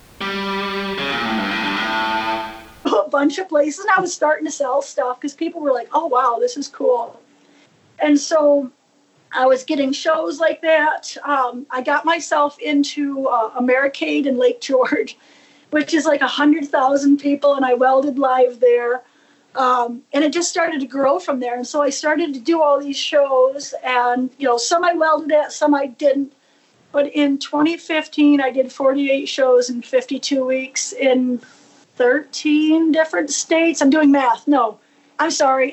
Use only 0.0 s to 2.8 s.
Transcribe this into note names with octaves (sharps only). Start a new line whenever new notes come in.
G3
C#3
A#2
A2
G2
A2
G2
A2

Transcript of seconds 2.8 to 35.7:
a bunch of places and I was starting to sell stuff because people were like, oh wow, this is cool. And so I was getting shows like that. Um, I got myself into uh, Americade in Lake George, which is like 100,000 people, and I welded live there. Um, and it just started to grow from there. And so I started to do all these shows, and you know, some I welded at, some I didn't. But in 2015, I did 48 shows in 52 weeks in 13 different states. I'm doing math. No, I'm sorry,